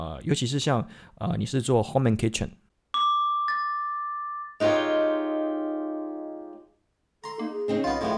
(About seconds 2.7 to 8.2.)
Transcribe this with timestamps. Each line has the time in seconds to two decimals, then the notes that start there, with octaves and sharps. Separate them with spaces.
2.94 D6
3.48 A6
4.60 G#3 D#4 F4 G4 C#5
7.24 A4 A#5 C6
7.39 A#3 D#4
7.51 G#4
7.68 C#3 C4 D#4
7.84 B1 B3 F4 D#5
8.01 D1 A2 E3 F3 G#3 F#4 G4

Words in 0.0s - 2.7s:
呃，尤其是像 啊，呃，你是做 home and kitchen，